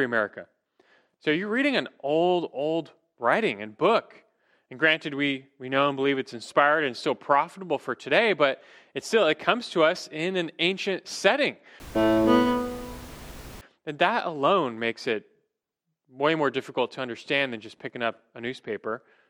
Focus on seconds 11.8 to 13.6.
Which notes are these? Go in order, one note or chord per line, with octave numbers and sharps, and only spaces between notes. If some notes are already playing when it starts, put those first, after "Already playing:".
A2 A3
B3